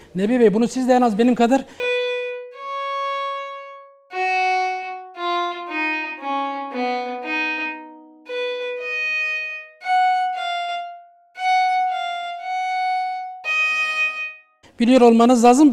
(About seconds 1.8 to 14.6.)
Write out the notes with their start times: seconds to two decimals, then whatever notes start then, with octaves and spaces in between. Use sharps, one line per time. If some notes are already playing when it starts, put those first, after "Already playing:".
Already playing: B4
2.57 C#5
4.12 F#4
5.16 F4
5.68 D#4
6.19 C#4
6.72 B3
7.23 D#4
8.27 B4
8.79 D#5
9.82 F#5
10.34 F5
11.37 F#5
11.89 F5
12.41 F#5
13.45 D#5